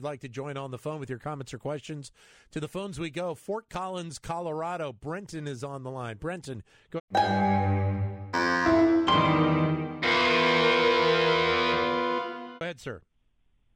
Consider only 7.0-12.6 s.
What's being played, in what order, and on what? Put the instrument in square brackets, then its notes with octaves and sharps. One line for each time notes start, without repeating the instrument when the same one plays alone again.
[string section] G2 [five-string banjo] G5 G#5
[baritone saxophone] F2
[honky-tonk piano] E4
[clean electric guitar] E2 G3 C6 [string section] D#3
[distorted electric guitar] E2 [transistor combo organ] B3 F4 [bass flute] A#4